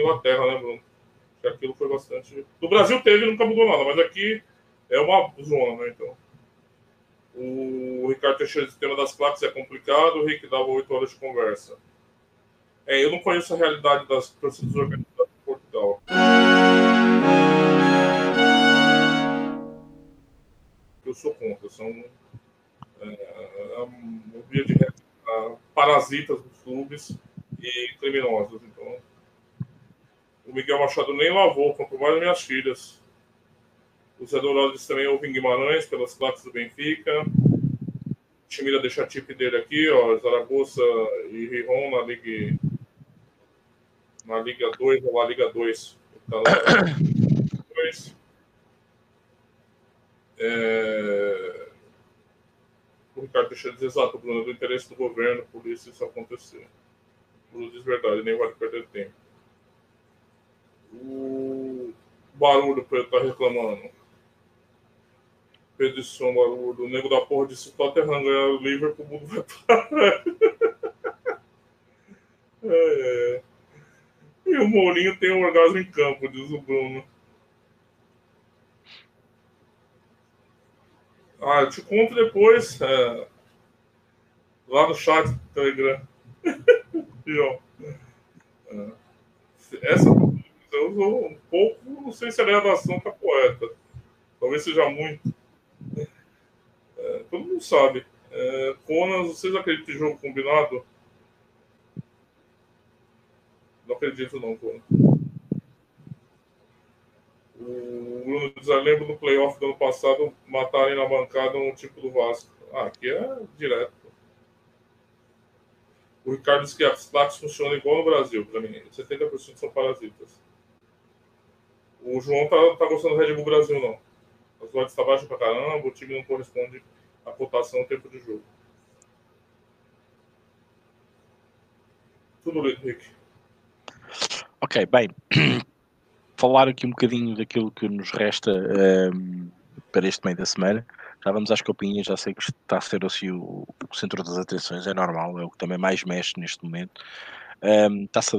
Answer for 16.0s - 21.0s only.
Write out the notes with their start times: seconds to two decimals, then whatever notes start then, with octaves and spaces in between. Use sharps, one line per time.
16.13 F#3 A#3 C#4 F#5
17.24 D#3 F#3 C#4 G#5
17.79 G#5
18.34 D#3 A#3 C#4 F#5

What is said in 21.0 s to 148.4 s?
que eu sou contra. São, é, é, de parasitas dos clubes e criminosos. Então, o Miguel Machado nem lavou, quanto mais minhas filhas. O Zé Dourado também ouve em Guimarães, pelas claques do Benfica. Timira deixa a tip dele aqui, ó. Zaragoza e Riron na Liga, na Liga 2 ou na Liga 2. Tá lá. 2. É... O Ricardo deixa dizer exato, Bruno, do interesse do governo, por isso isso acontecer. Bruno diz verdade, nem vai perder tempo. O barulho ele tá reclamando. Pedro Som, barulho. O nego da porra disse: Tottenham ganhar o Liverpool, o mundo vai parar. é, é. E o Mourinho tem um orgasmo em campo, diz o Bruno. Ah, eu te conto depois. É, lá no chat do Telegram. João. É, essa eu um pouco, não sei se a redação está poeta. Talvez seja muito. Todo mundo sabe. É, Conan, vocês acreditam em jogo combinado? Não acredito não, Conan. O Bruno diz, lembro no playoff do ano passado matarem na bancada um tipo do Vasco. Ah, aqui é direto. O Ricardo diz que as placas funcionam igual no Brasil, para mim. 70% são parasitas. O João tá, tá gostando do Red Bull Brasil, não. As odds tá baixas pra caramba, o time não corresponde à cotação no tempo de jogo. Tudo Rick. Ok, bem. Falar aqui um bocadinho daquilo que nos resta um, ehm, para este meio da semana. Já vamos às copinhas, já sei que está a ser assim o, o centro das atenções, é normal, é o que também mais mexe neste momento. Um, taça